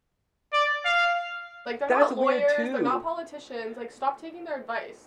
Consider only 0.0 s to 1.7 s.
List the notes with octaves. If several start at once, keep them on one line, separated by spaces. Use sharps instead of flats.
D5
F5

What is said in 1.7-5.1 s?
Like they're that's not lawyers. too. They're not politicians. Like stop taking their advice.